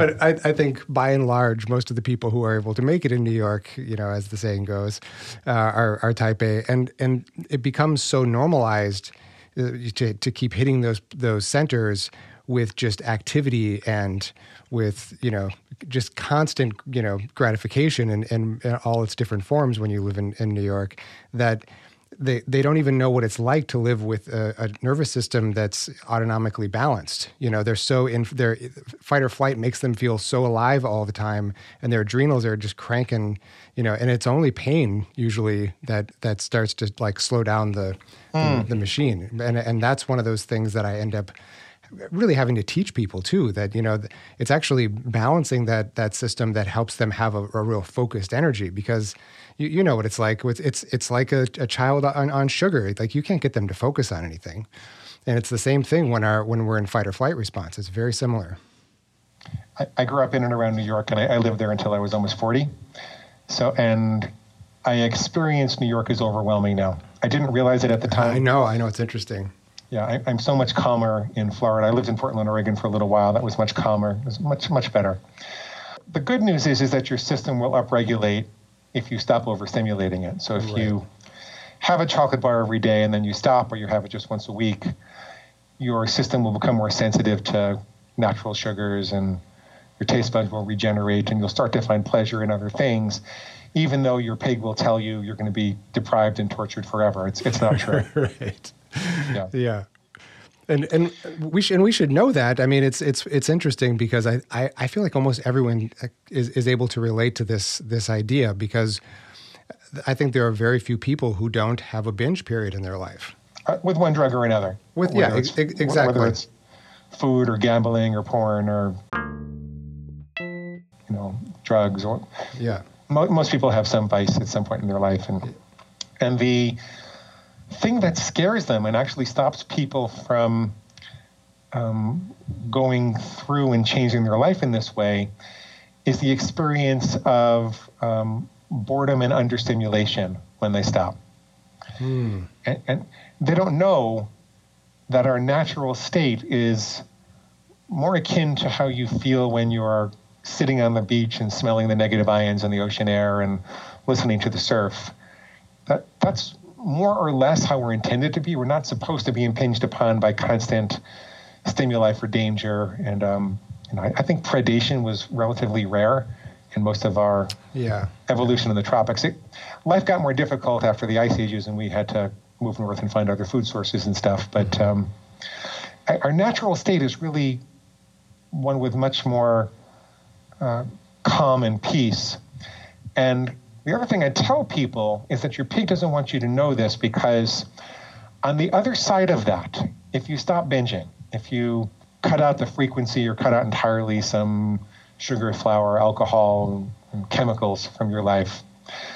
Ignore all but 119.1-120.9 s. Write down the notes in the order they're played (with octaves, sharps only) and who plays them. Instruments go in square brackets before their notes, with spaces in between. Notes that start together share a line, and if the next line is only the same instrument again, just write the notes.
[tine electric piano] D2 D3 [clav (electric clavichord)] F3 A#3
[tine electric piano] F3 B6 [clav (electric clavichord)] E5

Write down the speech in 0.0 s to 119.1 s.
But I, I think by and large, most of the people who are able to make it in New York, you know, as the saying goes, uh, are are Type A, and and it becomes so normalized uh, to, to keep hitting those those centers with just activity and with you know just constant you know gratification and, and, and all its different forms when you live in, in New York that they they don't even know what it's like to live with a, a, nervous system that's autonomically balanced. You know, they're so in their fight or flight makes them feel so alive all the time, and their adrenals are just cranking. You know, and it's only pain usually that that starts to like slow down the mm. the, hmm. the machine, and and that's one of those things that I end up really having to teach people too that you know it's actually balancing that that system that helps them have a, a real focused energy because you, you know what it's like. It's it's, it's like a, a child on, on sugar. Like you can't get them to focus on anything. And it's the same thing when our when we're in fight or flight response. It's very similar. I, I grew up in and around New York and I, I lived there until I was almost 40 so and I experienced New York as overwhelming now. I didn't realize it at the time. I know I know. It's interesting. Yeah, I, am so much calmer in Florida. I lived in Portland, Oregon for a little while. That was much calmer. It was much, much better. The good news is, is that your system will upregulate if you stop overstimulating it. So if right. you have a chocolate bar every day and then you stop or you have it just once a week, your system will become more sensitive to natural sugars and your taste buds will regenerate and you'll start to find pleasure in other things even though your pig will tell you you're going to be deprived and tortured forever it's it's not true right yeah. yeah. And and we should and we should know that. I mean, it's it's it's interesting because I, I, I feel like almost everyone is, is able to relate to this this idea because I think there are very few people who don't have a binge period in their life. uh, with one drug or another. With yeah, ex- exactly. Whether it's food or gambling or porn or